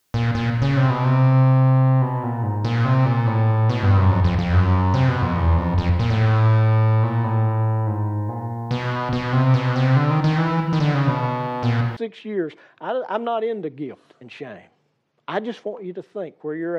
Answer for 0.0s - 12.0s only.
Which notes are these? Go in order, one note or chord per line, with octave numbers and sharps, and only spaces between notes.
A#2
A#2
C#3
C3
B2
C3
B2
A#2
G#2
A#2
C3
A#2
A2
B2
G2
F#2
F2
F2
F2
F#2
C3
B2
F2
E2
F2
F2
A#2
A2
A#2
A2
G#2
A#2
B2
B2
C3
B2
C3
D3
D#3
D#3
E3
D#3
D3
C#3
B2
A#2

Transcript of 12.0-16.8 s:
six years, I, I'm not into guilt and shame. I just want you to think where you're